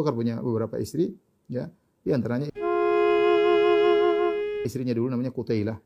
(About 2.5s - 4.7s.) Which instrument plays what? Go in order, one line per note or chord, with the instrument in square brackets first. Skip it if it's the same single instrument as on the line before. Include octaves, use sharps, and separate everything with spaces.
[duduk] F4 [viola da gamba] G#4